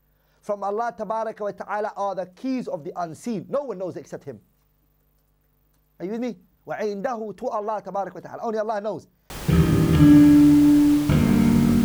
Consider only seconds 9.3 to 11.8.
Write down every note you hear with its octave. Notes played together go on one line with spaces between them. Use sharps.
A1 E2 G2 D#3
D3 D4
G1 F#2 B2 A#3